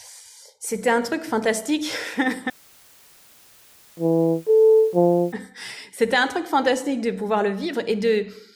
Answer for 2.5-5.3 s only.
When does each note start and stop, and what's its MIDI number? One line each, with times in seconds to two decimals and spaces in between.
3.99 4.35 52
4.47 4.88 69
4.94 5.25 53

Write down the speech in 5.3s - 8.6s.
c'était un truc fantastique de pouvoir le vivre et de